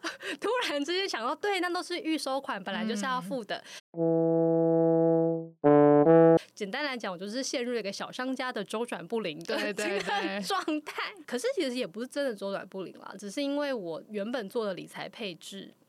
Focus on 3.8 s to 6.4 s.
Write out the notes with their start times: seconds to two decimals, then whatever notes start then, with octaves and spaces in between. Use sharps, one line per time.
3.97 E3
5.64 D3
6.06 E3